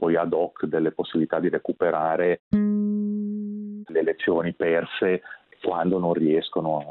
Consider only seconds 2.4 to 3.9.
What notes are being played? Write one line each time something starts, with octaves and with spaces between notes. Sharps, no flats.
G#3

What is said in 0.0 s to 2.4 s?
poi ad hoc delle possibilità di recuperare